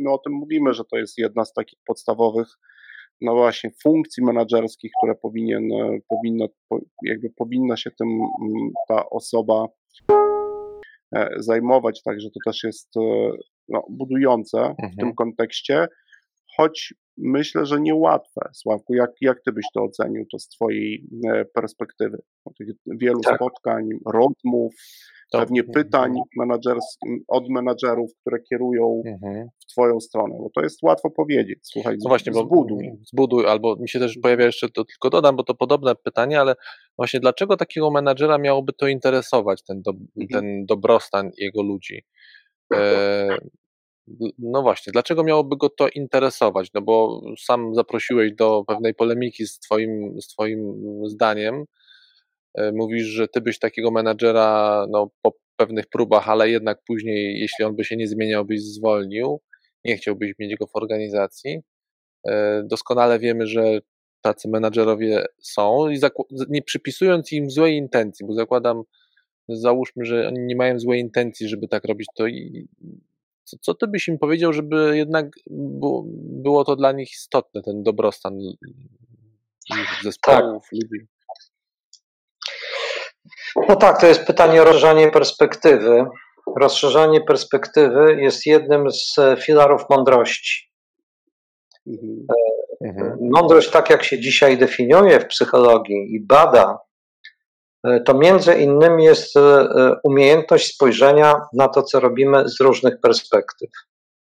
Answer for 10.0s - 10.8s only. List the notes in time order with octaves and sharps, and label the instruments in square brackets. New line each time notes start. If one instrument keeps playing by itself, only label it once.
[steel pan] G#4